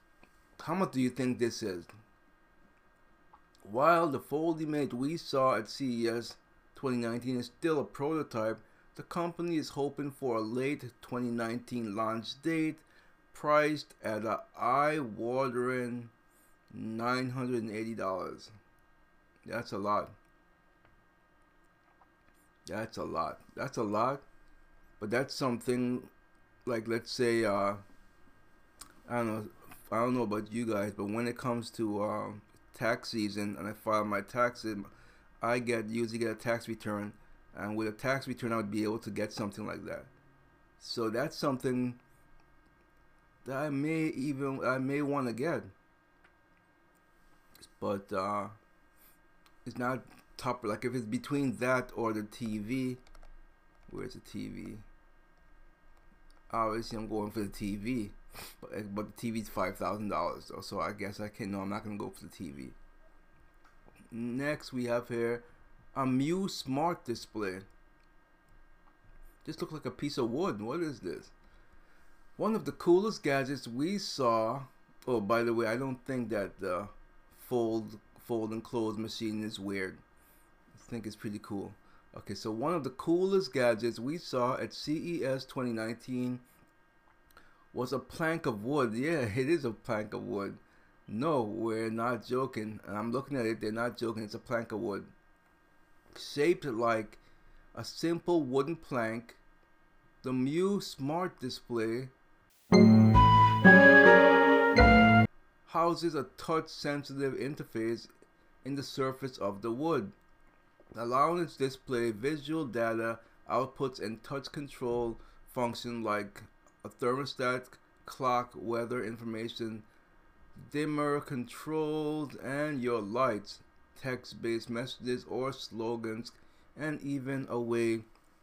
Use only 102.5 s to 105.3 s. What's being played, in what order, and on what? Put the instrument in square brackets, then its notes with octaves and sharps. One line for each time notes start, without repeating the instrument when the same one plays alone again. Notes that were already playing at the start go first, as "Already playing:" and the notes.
[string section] A2 [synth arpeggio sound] F#3 G#3 C7
[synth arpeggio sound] A1 [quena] B5
[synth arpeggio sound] F#3 G3 [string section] C#4 G#4 D5 [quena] G#6
[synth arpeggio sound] F#3 [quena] A#4
[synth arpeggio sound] B1 B4 C7 [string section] A2 [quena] F5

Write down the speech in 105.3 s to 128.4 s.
houses a touch sensitive interface in the surface of the wood, allowing its display visual data outputs and touch control function like a thermostat, clock, weather information, dimmer controls, and your lights, text-based messages or slogans, and even a way